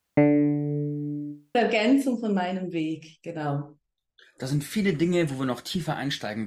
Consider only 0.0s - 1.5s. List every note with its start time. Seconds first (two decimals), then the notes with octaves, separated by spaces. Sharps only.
0.17 D3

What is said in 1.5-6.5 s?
Ergänzung von meinem Weg, genau. Das sind viele Dinge, wo wir noch tiefer einsteigen